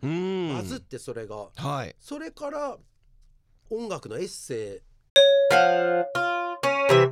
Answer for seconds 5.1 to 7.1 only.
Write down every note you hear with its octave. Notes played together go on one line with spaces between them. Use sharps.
C#5
F3 F5 F#5
F4
C#4
C3 E3 E5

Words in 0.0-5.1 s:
バズってそれが。はい。それから音楽のエッセ